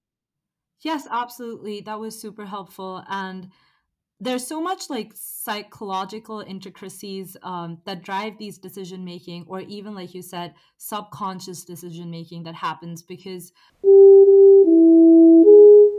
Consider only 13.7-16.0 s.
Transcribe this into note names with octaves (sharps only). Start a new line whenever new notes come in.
G4
G4
E4
G#4